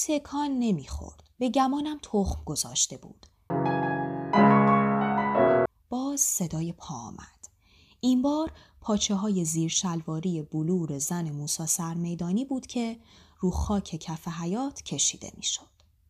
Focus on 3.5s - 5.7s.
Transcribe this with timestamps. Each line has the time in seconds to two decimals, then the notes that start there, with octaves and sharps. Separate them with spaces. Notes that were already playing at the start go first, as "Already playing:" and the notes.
Already playing: F#2 C#3 E3
3.66 G#5
3.83 G#5
4.33 C#2 C#3 G#3 B5
4.50 C#6
4.67 C#6
5.01 F#5
5.18 B5
5.35 E2 B2 A#3 C#4 E5